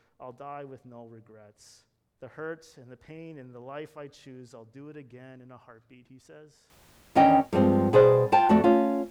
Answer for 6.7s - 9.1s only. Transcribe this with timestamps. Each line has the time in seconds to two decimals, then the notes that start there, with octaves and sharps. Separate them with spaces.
7.15 E2 D#3 C#4 D4 D#5 G5
7.53 G2 F3 G#3 C4
7.93 B2 G#4 C5 D5
8.32 F4 C5 G5 A5
8.49 F2 A3 F#4 D5
8.64 C#4 F4